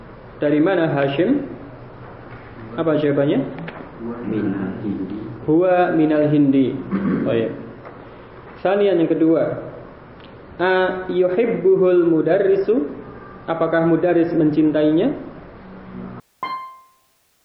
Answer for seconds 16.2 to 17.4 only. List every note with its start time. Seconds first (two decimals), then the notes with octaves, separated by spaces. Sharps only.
16.43 C6